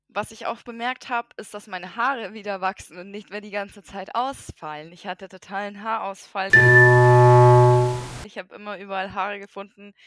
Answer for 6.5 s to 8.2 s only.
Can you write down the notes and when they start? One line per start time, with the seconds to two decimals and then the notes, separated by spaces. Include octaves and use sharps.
6.53 B2 A6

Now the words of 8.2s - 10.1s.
Ich habe immer überall Haare gefunden.